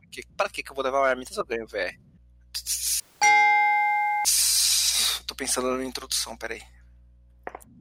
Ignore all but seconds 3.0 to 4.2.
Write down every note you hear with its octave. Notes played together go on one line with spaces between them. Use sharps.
G#5 G6 C7